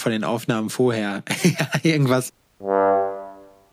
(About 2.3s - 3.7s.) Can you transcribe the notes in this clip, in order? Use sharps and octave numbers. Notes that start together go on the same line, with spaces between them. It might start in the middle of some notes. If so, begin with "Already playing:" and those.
G2